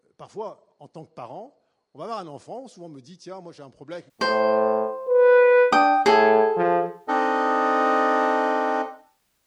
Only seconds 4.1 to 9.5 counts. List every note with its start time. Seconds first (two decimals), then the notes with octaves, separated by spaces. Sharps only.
4.21 A2 C5
5.08 B4
5.72 D4 G5 D#6
6.06 A2 G#4 A4 G#5
6.57 F3
7.08 C4 D4 D#4 A4 D#5